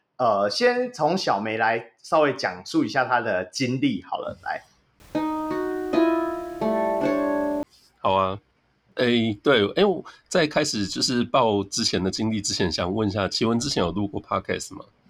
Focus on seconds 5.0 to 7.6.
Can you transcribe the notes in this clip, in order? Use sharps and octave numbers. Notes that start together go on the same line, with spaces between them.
D#4
F#4
E4 F4 D#5
G3 A3
D4 C5 C#5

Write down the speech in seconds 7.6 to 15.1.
好啊，哎、欸，对，哎、欸，在开始就是报之前的经历之前，想问一下，奇文之前有录过 podcast 吗？